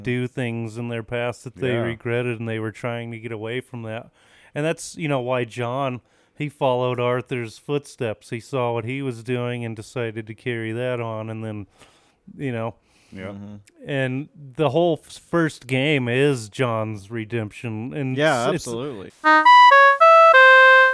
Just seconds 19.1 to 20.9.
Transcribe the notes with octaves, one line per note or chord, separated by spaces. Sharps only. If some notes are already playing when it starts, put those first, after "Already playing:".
D#4
B5
C#5
E5
C5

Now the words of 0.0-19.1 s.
do things in their past that they Yeah. regretted and they were trying to get away from that. And that's, you know, why John he followed Arthur's footsteps. He saw what he was doing and decided to carry that on and then you know yeah. Mm-hmm. and the whole f- first game is John's redemption, and Yeah, absolutely.